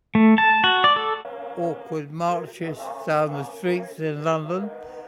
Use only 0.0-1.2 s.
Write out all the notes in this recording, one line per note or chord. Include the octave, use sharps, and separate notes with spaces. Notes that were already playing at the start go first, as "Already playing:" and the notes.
A3
A5
F#4
D5
A4